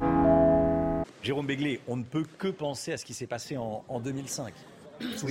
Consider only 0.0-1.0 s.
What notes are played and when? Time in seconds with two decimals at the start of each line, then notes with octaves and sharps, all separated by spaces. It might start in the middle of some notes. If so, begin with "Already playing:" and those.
Already playing: E2 C#3 E3 G#3
0.24 E5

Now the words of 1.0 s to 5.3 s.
Jérôme Béglé, on ne peut que penser à ce qui s'est passé en, en 2005.